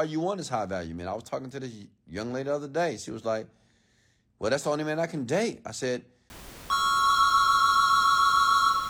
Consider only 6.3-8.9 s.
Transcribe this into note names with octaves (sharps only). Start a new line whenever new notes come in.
C#6 E6 F6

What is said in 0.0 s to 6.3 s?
you want is high value men. I was talking to this young lady the other day. She was like, Well, that's the only man I can date. I said,